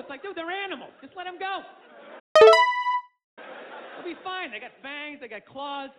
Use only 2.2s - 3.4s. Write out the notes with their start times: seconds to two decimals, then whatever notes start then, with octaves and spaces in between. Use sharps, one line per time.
2.35 D#5
2.41 A4
2.47 E5
2.53 B5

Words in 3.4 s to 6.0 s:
They'll be fine. They got fangs. They got claws.